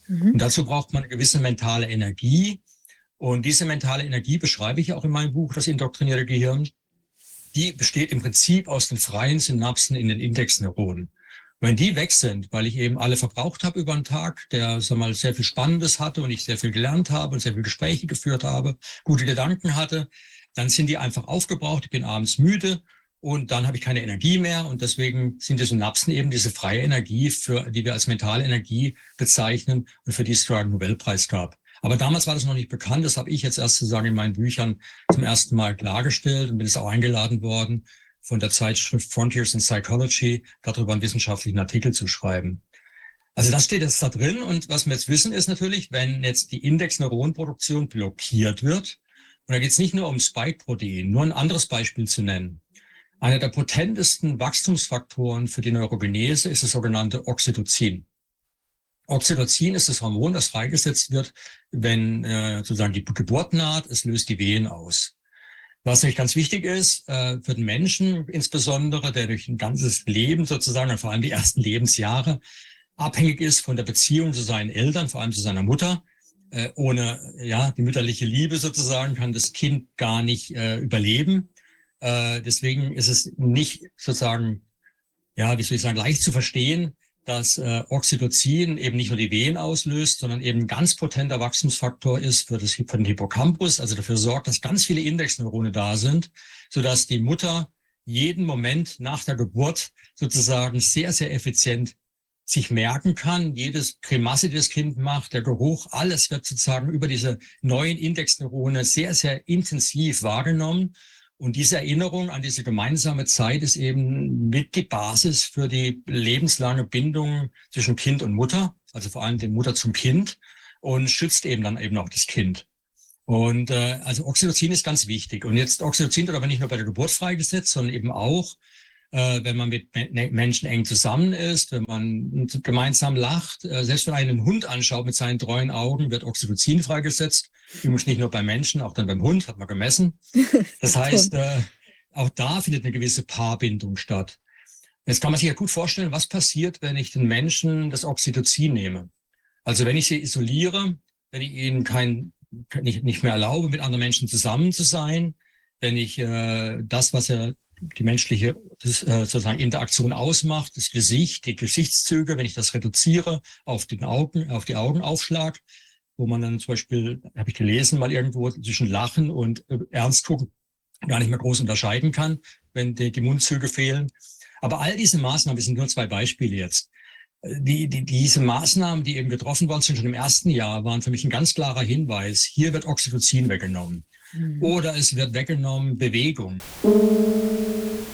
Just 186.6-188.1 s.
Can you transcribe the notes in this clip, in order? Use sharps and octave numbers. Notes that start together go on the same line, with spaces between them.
G#3 A3 G#4